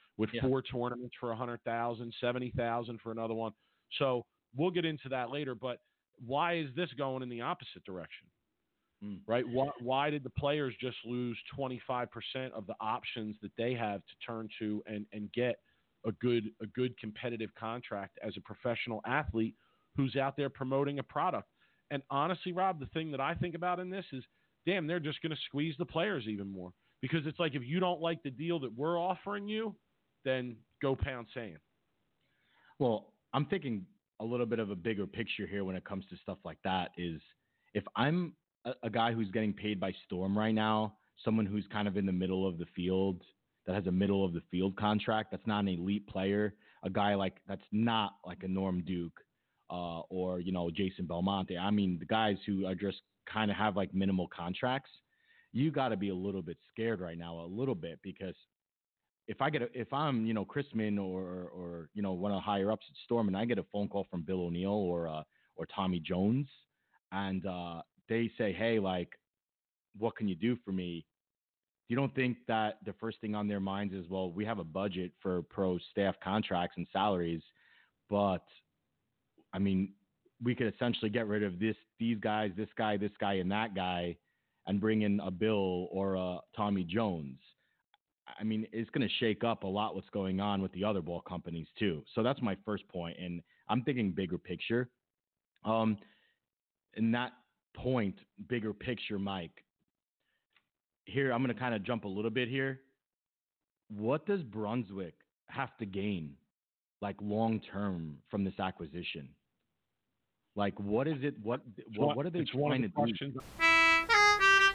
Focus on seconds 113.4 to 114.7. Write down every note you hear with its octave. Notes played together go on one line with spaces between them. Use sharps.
E4
A#4
G#4
G4
G4